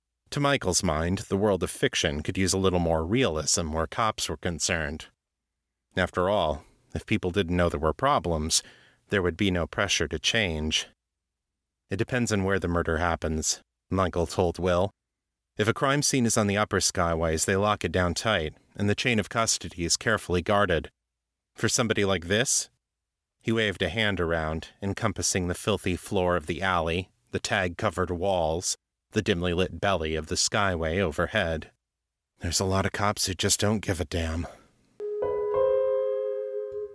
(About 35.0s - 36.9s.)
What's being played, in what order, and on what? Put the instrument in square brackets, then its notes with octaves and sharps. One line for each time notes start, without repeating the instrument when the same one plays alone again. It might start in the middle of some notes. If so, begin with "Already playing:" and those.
Already playing: [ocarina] G#4
[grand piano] B4
C5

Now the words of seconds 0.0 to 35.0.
To Michael's mind, the world of fiction could use a little more realism where cops were concerned. After all, if people didn't know there were problems, there would be no pressure to change. It depends on where the murder happens, Michael told Will. If a crime scene is on the upper skyways, they lock it down tight, and the chain of custody is carefully guarded. For somebody like this, he waved a hand around, encompassing the filthy floor of the alley, the tag covered walls, the dimly lit belly of the skyway overhead. There's a lot of cops who just don't give a damn.